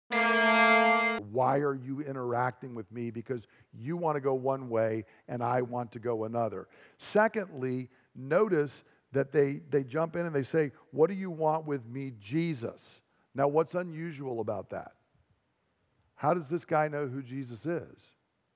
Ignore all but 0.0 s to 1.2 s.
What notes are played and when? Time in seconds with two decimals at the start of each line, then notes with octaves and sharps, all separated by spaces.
0.12 A3 A#3 C7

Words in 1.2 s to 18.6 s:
Why are you interacting with me? Because you want to go one way and I want to go another. Secondly, notice that they, they jump in and they say, What do you want with me, Jesus? Now, what's unusual about that? How does this guy know who Jesus is?